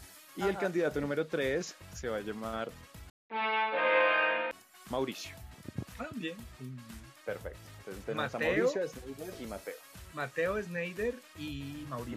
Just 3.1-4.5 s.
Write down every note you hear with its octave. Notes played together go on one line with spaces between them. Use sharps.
A3
E3 F3 A#3 D#4 C5